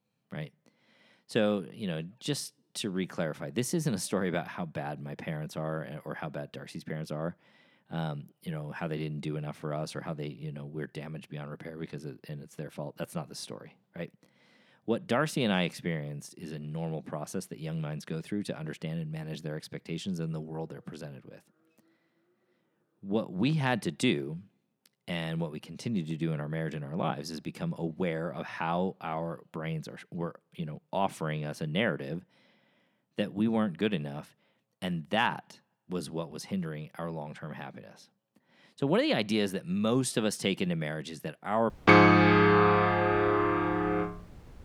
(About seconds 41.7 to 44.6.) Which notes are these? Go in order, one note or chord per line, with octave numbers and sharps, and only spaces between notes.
G#2 F3 G#4 C#7